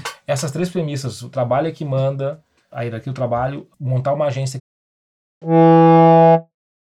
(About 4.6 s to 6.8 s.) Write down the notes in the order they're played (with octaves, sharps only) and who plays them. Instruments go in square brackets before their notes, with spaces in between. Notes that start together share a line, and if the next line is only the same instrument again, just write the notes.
[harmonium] E3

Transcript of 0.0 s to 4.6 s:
essas três premissas, o trabalho é que manda, a hierarquia do trabalho, montar uma agência